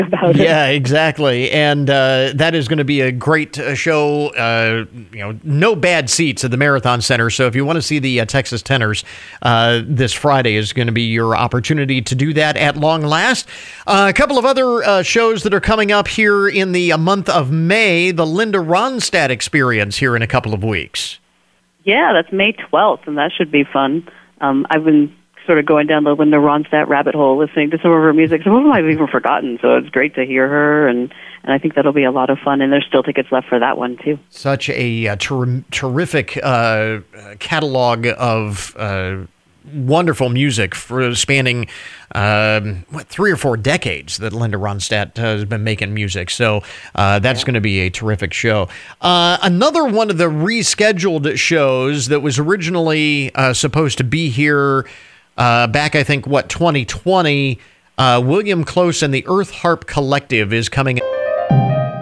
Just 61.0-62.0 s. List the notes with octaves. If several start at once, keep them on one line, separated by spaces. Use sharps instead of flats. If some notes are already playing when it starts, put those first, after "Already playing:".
C5
D5
D#5
F5
C3 G5
D#5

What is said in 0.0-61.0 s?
about it. Yeah, exactly. And uh, that is going to be a great uh, show. Uh, you know, no bad seats at the Marathon Center. So if you want to see the uh, Texas Tenors, uh, this Friday is going to be your opportunity to do that at long last. Uh, a couple of other uh, shows that are coming up here in the uh, month of May. The Linda Ronstadt Experience here in a couple of weeks. Yeah, that's May 12th, and that should be fun. Um, I've been sort of going down the Linda Ronstadt rabbit hole, listening to some of her music. Some of them I've even forgotten, so it's great to hear her, and, and I think that'll be a lot of fun. And there's still tickets left for that one, too. Such a, uh ter- terrific uh, uh, catalog of uh, wonderful music for spanning um, what three or four decades that Linda Ronstadt uh, has been making music. So uh, that's going to be a terrific show. Uh, another one of the rescheduled shows that was originally uh, supposed to be here uh, back, I think, what 2020. Uh, William Close and the Earth Harp Collective is coming